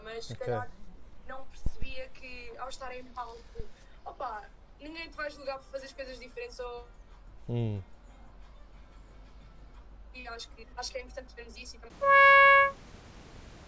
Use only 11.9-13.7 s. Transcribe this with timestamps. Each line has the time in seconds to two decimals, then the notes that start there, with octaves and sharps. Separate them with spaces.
12.03 C#5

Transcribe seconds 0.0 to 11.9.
mas se calhar não percebia que ao estar em palco, opa, ninguém te vai julgar por fazer as coisas diferentes ou Hum, e acho que, acho que é importante termos isso e também